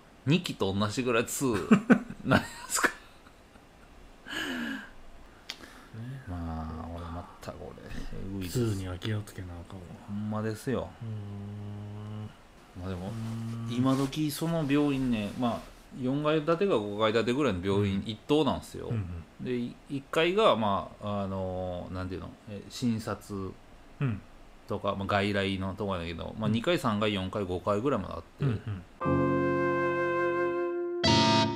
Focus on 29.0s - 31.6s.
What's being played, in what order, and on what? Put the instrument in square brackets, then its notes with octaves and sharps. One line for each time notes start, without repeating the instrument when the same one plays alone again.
[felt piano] F#1 D6 [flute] F4 [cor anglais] C5
[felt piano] F#1 A2 [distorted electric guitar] E5 A#5